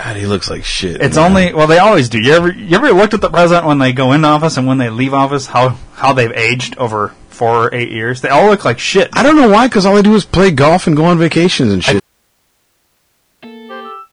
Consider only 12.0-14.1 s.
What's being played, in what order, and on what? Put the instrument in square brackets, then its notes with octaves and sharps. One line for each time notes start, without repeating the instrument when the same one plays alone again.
[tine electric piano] A#3 [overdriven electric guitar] A4
[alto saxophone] G4 [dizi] C5
[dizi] E6